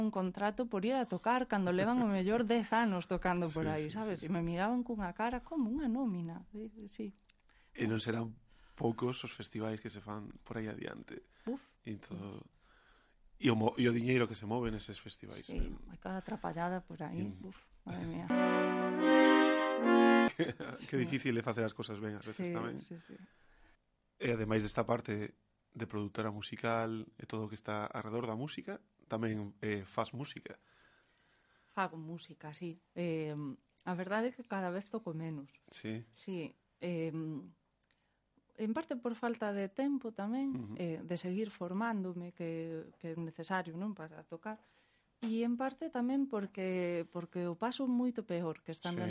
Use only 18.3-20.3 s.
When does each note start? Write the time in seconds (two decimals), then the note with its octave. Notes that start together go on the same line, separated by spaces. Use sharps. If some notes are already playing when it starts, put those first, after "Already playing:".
Already playing: F#3 B3 D4
18.99 C4 D#4 G4 C5
19.80 A#3 C#4 F4